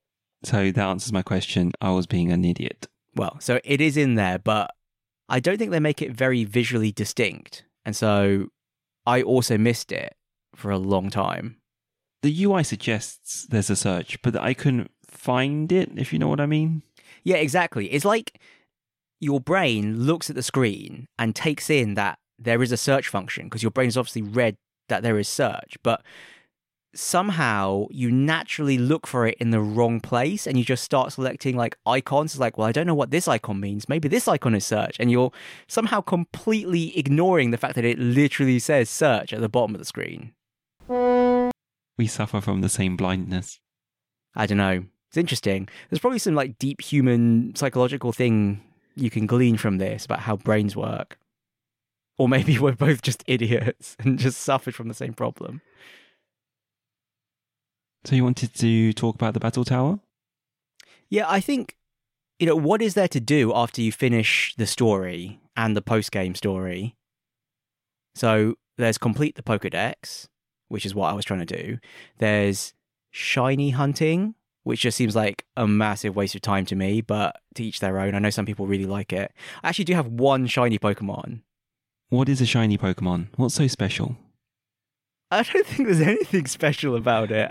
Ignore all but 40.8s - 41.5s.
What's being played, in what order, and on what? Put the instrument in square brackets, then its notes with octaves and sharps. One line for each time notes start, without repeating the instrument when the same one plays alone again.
[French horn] B3